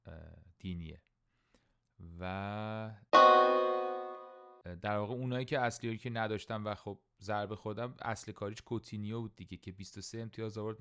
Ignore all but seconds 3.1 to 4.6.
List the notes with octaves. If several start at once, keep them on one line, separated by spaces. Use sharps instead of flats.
B3 C4 F#4 D#5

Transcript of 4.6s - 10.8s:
در واقع اونایی که اصلی که نداشتم و خب ضربه خودم اصل کاریش کوتینیو بود دیگه که 23 امتیاز آورد.